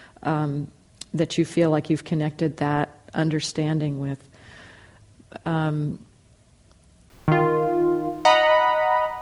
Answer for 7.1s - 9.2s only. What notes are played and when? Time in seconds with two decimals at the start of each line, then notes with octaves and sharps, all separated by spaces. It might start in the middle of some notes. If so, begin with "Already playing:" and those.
7.28 D#3 F4
8.25 D#5 F#5 A#5 B5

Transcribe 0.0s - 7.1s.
um, that you feel like you've connected that understanding with um,